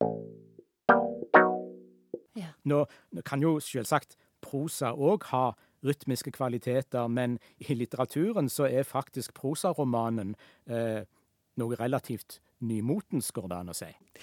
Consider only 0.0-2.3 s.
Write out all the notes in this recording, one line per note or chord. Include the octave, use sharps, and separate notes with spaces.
A1
E2 G3 A#3 B3 G5
F#3 B3 D#4 F#4 A#4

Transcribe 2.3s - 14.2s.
Ja. Nå, nå, kan jo selvsagt prosa òg ha rytmiske kvaliteter, men i litteraturen så er faktisk prosaromanen eh, noe relativt nymotens, går det an å si.